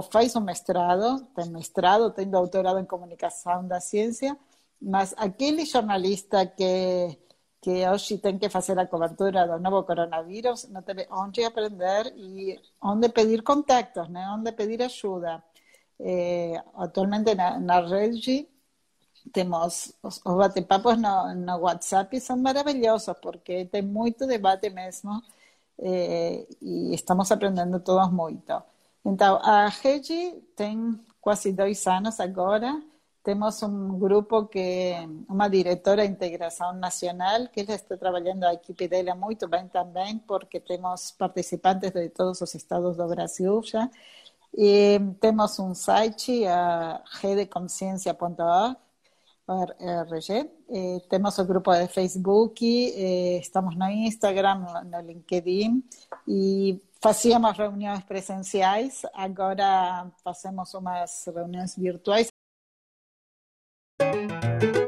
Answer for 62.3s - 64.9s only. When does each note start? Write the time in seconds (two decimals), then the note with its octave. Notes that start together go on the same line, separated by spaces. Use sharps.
64.00 D#3 C#4 C#5
64.13 G#3
64.29 E3
64.42 E2 A#2
64.60 D#3 A3 A4
64.74 B3 G4 G#4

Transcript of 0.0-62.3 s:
faz um mestrado, tem mestrado, tem doutorado em comunicação da ciência, mas aquele jornalista que que hoje tem que fazer a cobertura do novo coronavírus, onde aprender e onde pedir contactos, né? onde pedir ajuda. Eh, na, na rede temos os, os bate-papos no, no WhatsApp são maravilhosos porque tem muito debate mesmo eh, e estamos aprendendo todos muito. Então, a rede tem quase dois anos agora. Temos um grupo que uma diretora de integração nacional que está trabalhando a equipe dela muito bem também, porque temos participantes de todos os estados do Brasil. E temos um site, a redeconsciencia.org, RG. Eh, temos o grupo de Facebook, eh, estamos no Instagram, no LinkedIn e fazíamos reuniões presenciais, agora fazemos umas reuniões virtuais,